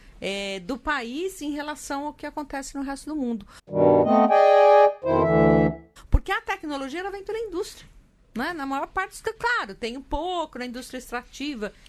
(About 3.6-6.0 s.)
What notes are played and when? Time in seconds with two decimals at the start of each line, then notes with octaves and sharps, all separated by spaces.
3.70 G2 B2 D#3 G3
4.04 A3 B3 C4 D#5
4.30 G#4 D5 D#5 G5 G#5
5.04 F2 B2 D#3 E4 C5
5.23 D2 D3 E3 E5